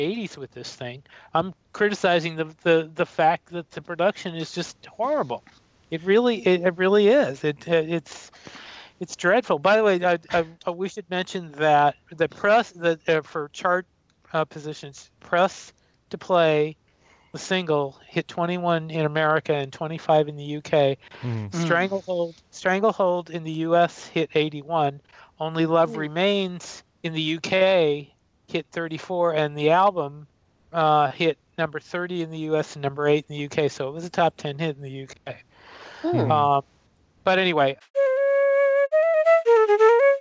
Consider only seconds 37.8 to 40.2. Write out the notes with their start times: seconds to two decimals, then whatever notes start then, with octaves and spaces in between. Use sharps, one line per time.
37.96 C#5
38.06 C5
38.17 C#5
38.92 D#5
39.03 E5
39.14 D#5
39.25 E5
39.46 A#4
39.57 A4
39.68 G#4
39.79 A4
39.89 A#4
40.00 C#5